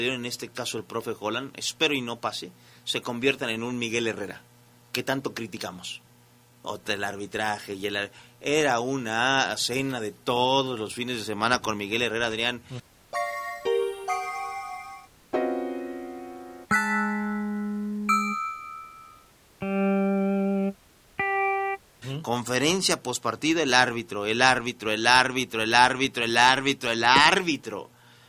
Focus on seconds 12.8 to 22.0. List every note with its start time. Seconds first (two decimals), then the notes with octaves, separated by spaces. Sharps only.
13.13 D5 F5 C#6 A#6 C7
13.65 G4 A#4
14.08 F#5 G5 C#6 D#6 C7 D7
15.33 C4 C#4 F4 F#4 B4 D#5
16.71 G#3 A5 E6 F#6 B6
18.09 D#6 E6 D7
19.62 G3
21.19 G4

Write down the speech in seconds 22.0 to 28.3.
conferencia post partido el árbitro, el árbitro, el árbitro, el árbitro, el árbitro, el árbitro.